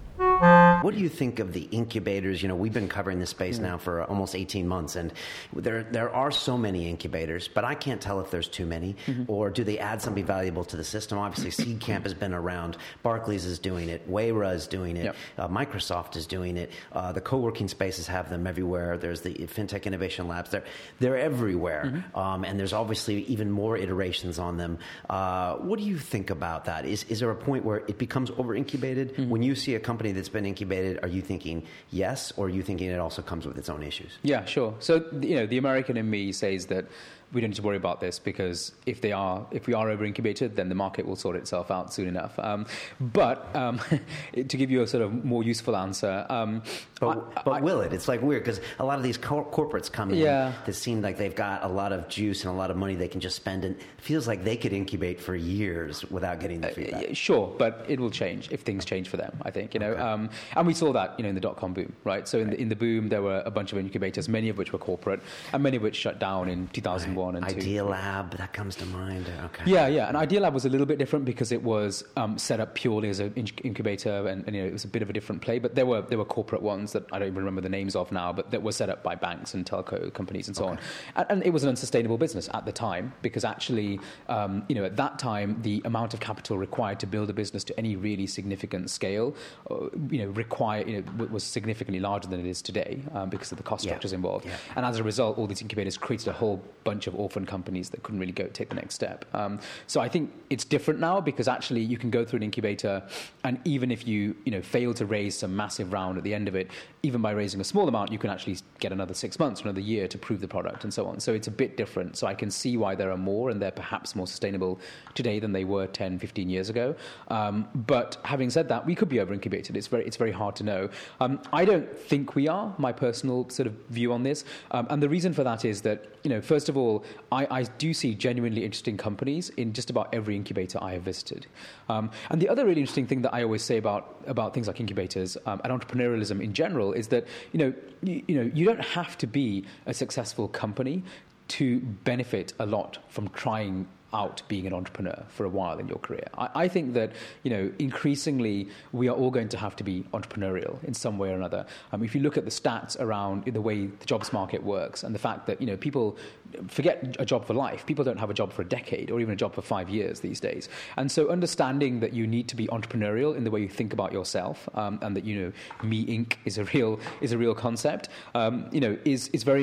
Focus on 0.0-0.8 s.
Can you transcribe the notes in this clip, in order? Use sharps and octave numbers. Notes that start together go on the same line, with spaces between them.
F#4
F3